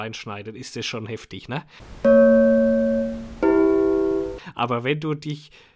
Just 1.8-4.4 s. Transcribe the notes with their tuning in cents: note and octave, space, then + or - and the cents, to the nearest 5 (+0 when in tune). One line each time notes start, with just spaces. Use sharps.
A#3 -35 C#5 +0
E4 -20 G4 +0 B4 +20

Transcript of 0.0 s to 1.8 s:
reinschneidet, ist das schon heftig, ne?